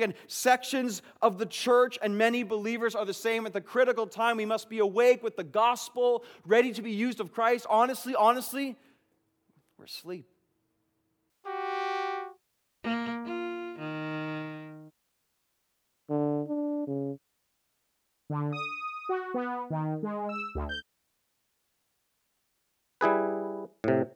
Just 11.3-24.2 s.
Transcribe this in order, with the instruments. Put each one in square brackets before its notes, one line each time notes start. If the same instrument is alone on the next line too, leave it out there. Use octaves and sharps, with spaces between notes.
[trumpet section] F#4 G4
[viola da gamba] A#3
F4
D#3
[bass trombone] D3
D4
C#3
[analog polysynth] D3
D#6
F#4
B3
D#3
G#3
E6
D2
G6
[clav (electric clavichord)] G3 E4 G#4 B4
A2 C3